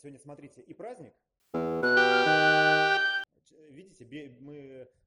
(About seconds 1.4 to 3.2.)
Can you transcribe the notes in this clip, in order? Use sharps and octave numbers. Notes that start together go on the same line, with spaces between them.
E2
B2 F#6
G4
F6
D#3 F#6
G6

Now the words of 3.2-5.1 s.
видите, мы